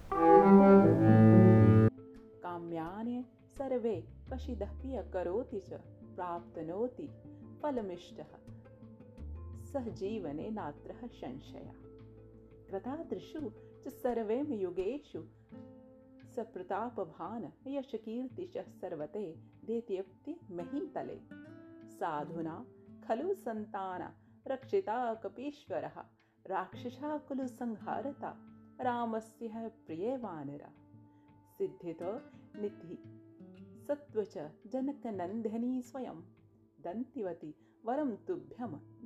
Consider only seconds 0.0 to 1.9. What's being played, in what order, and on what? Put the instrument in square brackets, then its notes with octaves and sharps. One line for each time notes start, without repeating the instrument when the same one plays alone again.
[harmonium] E3 [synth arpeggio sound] G4
[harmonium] G3 [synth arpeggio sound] G4
[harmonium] G3
[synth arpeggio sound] C#4
[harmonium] A2
[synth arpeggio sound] E3
[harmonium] A2
[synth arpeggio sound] A3
F#3
G2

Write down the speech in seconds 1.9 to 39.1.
काम्यानि सर्वे कशिदप्य करोति च प्राप्नोति फलमिष्टः सः जीवने नात्र संशया। कृतादृशु च सर्वेम युगेषु सप्रतापभान यशकीर्तिशः सर्वते देत्यप्ति महीतले साधुना, खलु सन्तान रक्षिता कपीश्वरः, राक्षसा कुलु संहारता, रामस्य प्रिये वानरा सिद्धित निधि, सत्त्व च जनकनन्दिनी स्वयं दन्तिवति वरं तुभ्यं